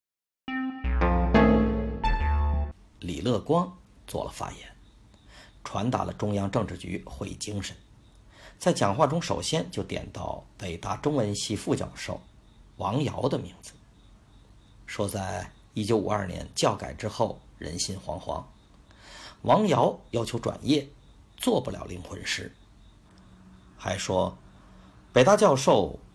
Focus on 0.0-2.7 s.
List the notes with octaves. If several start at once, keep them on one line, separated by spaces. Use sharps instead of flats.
C4
B1
F2 F3
G#1 A3 C#4 G#4 C#5
E1 A5
D2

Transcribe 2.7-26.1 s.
李乐光做了发言，传达了中央政治局会议精神。在讲话中，首先就点到北大中文系副教授王瑶的名字，说在。一九五二年教改之后，人心惶惶。王瑶要求转业，做不了灵魂师。还说，北大教授